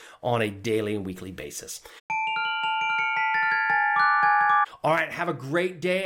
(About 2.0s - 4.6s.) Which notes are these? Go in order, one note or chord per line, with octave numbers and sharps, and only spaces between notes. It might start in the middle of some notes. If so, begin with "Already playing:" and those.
A5 D7
F7
F6
F#7
A5 F7
D7
F6
C#7
A5 B6
A6
F6
G#6
G#5 A6
D6 F#6
G#5 G#6
G#6
D6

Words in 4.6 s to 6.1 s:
All right, have a great day.